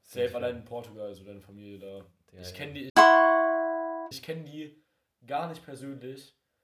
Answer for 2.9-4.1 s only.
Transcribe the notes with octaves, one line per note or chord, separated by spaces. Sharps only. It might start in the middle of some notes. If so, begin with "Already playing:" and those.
E4 F#5 C6 C#6